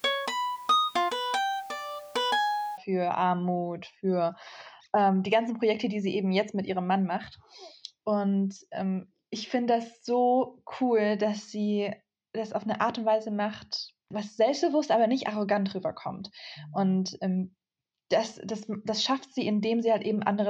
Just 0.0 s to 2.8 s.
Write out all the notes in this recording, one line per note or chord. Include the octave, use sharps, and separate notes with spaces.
C#5
B5
D#6
F4
B4
G5
D5
B4
G#5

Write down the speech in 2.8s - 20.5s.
für Armut, für ähm, die ganzen Projekte, die sie eben jetzt mit ihrem Mann macht. Und ähm, ich finde das so cool, dass sie das auf eine Art und Weise macht, was selbstbewusst, aber nicht arrogant rüberkommt. Und ähm, das, das, das schafft sie, indem sie halt eben andere